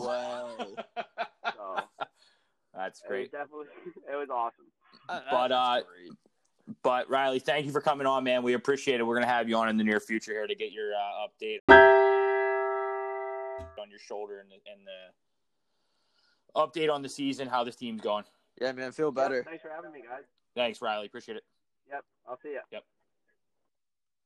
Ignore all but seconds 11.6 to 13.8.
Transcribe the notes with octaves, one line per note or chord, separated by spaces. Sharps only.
G4 E5 A#5 G6 G#6